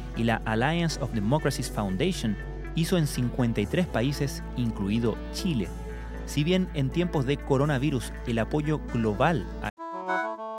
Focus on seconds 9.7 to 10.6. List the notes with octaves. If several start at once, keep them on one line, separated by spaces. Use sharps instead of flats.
E4
F#3
E4 F#5
A3
A3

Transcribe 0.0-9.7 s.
y la Alliance of Democracies Foundation hizo en 53 países, incluido Chile. Si bien en tiempos de coronavirus el apoyo global a